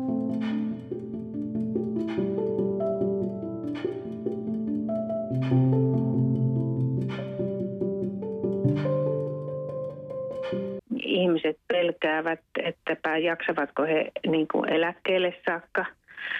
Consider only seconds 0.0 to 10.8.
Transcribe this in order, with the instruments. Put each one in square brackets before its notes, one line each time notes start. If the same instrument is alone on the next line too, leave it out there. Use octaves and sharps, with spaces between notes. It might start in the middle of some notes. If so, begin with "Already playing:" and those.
Already playing: [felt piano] C4
A3
A3
D4
A3
G4
A3
D4
A3
G4
E4
G3
A4
G3
E5
G3
G3
E4
D4
G4
A3
G4
A3
D4
E5
E5
C3
C3
A4
A3
C3
C3
E4
C3
G3
D5
G3
G3
G3
G3
A4
G3
D3
C5
A4
A4
C5
C5
C5
C5
C5
G3